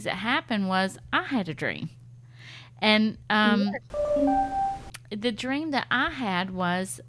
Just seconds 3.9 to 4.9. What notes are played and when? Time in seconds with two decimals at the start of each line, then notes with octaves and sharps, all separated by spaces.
3.94 D5
4.05 D5
4.16 C#4
4.27 G5